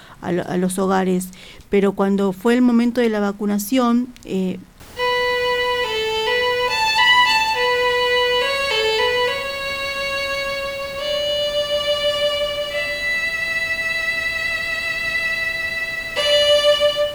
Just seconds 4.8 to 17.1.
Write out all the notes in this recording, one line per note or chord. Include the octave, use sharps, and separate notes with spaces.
B4
A4
B4
A5
B5
A5
B4
C#5
A4
B4
C#5
D5
E5
D5